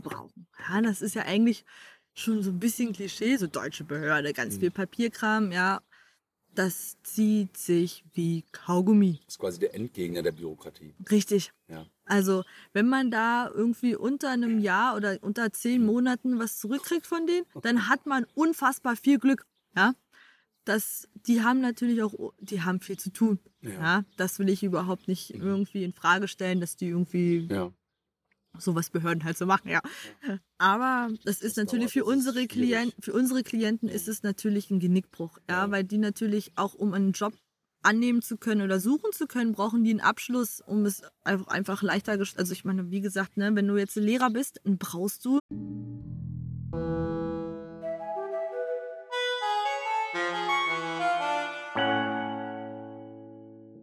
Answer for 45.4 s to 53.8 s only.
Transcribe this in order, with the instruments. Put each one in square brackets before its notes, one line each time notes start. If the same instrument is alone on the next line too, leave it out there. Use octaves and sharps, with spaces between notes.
[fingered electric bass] A#2 G#3 D4
E1
[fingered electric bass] E1 D#2 [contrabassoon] E3
[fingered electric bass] G#3
[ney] E5
G#5
G4
E5
B4
B4
[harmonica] B4
G#4
C#5
A4
F3
G#4
C#6
E3
F4
D4
[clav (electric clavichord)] A2 C#4 F#5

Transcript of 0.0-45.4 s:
brauchen. Ja, das ist ja eigentlich schon so ein bisschen Klischee, so deutsche Behörde, ganz viel Papierkram, ja. Das zieht sich wie Kaugummi. Das ist quasi der Endgegner der Bürokratie. Richtig. Ja. Also, wenn man da irgendwie unter einem Jahr oder unter zehn Monaten was zurückkriegt von denen, dann hat man unfassbar viel Glück, ja. Das, die haben natürlich auch, die haben viel zu tun, Ja. ja. Das will ich überhaupt nicht irgendwie in Frage stellen, dass die irgendwie Ja. sowas Behörden halt so machen, ja. Aber das ist natürlich für das unsere. Klienten, für unsere Klienten ist es natürlich ein Genickbruch, ja, weil die natürlich auch um einen Job annehmen zu können oder suchen zu können, brauchen die einen Abschluss, um es einfach, einfach leichter, also ich meine, wie gesagt, ne, wenn du jetzt Lehrer bist, dann brauchst du